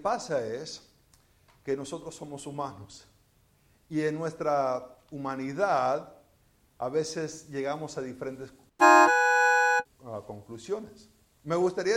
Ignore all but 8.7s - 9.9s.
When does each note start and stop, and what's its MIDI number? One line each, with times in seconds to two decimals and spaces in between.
8.81 9.06 63
8.81 9.06 65
8.81 9.06 80
9.06 9.79 71
9.06 9.79 80